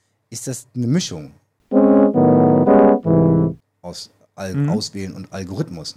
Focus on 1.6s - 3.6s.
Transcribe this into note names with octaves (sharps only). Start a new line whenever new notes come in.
G#3 C4 C#4
A2 D#3 F#3 B3
G3 G#3 B3 C#4
C2 G#2 E3